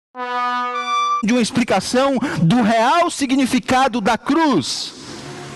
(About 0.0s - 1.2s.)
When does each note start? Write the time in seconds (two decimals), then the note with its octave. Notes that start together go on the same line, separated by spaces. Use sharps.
0.17 B3
0.74 D6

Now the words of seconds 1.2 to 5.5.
de uma explicação do real significado da cruz.